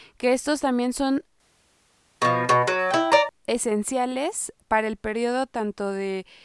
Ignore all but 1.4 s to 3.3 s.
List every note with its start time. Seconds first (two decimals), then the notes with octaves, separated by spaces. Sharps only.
2.22 B2 F3
2.49 B2
2.67 F#3
2.91 E4 G5
3.12 D5 A#5